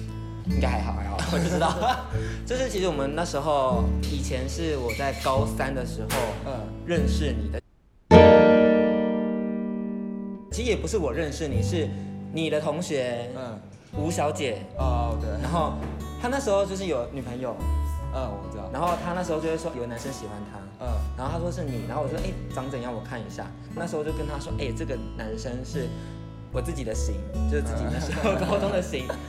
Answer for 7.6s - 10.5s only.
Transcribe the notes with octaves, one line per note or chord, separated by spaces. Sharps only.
G3 A#3 D#4 A4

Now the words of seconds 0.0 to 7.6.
应该还好，还好， 我不知道。就是其实我们那时候以前是我在高三的时候，嗯，认识你的。